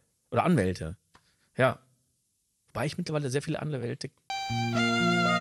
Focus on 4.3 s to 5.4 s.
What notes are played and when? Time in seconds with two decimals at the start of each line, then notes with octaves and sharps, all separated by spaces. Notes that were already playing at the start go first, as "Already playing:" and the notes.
Already playing: G5
4.50 A#2
4.74 A#3 F5
5.00 F3
5.25 D#5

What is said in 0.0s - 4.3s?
Oder Anwälte. Ja. Wobei ich mittlerweile sehr viele Anwälte